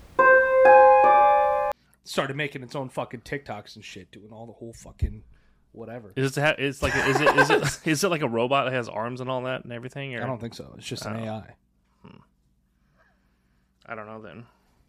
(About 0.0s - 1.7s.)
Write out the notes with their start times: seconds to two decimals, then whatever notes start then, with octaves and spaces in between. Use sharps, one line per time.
0.19 C5
0.65 G#5
1.04 D5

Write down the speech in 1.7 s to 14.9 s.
Started making its own fucking TikToks and shit, doing all the whole fucking whatever. Is it? ha- It's like is it is it is it like a robot that has arms and all that and everything? Or I don't think so. It's just an Oh. AI. Hmm. I don't know then.